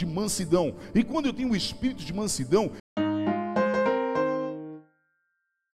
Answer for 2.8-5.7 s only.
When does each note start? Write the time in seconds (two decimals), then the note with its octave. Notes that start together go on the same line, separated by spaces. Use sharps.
2.97 G#2 D#4
3.26 G#3 F4
3.56 G#3 C5
3.74 C5
3.86 C4 A#4
4.15 D#3 C5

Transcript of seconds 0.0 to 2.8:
mansidão. E quando eu tenho o Espírito de mansidão,